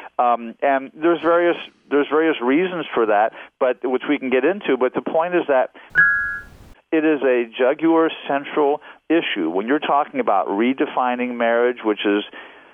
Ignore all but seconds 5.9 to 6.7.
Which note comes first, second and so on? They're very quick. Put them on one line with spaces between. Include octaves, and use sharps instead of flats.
F#6 G#6 F6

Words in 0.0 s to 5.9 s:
Um, and there's various there's various reasons for that, but which we can get into. But the point is that